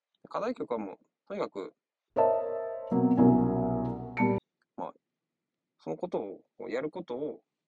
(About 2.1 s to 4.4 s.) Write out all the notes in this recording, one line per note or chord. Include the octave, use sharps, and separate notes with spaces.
A#4 C5 C#5 D#5 E5 A5
B2 F#3 A#3 C4
C2 B2 F#3 C#4 A#4 G#5
A#2 G3 A5 C#7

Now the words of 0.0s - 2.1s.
課題曲はもう、とにかく、